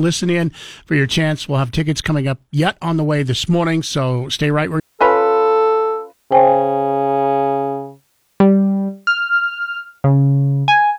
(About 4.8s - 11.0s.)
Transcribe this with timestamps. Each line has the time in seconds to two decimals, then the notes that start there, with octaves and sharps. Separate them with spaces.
5.01 C#4 F4 A4 B4
6.32 C#3 C5 G5 G#5
8.40 G3
9.07 F6
10.04 C#3
10.68 G#5